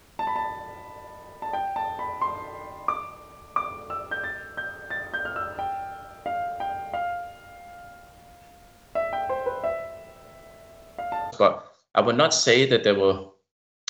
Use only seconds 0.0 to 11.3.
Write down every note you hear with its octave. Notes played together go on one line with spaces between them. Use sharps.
A5
B5
A5
A5
G5
A5
B5
C6
D6
D6
E6
G6
A6
G6
A6
G6
F6
E6
G5
F5
G5
F5
E5
G5
C5
B4
E5
F5
A5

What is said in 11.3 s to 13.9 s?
but I would not say that they were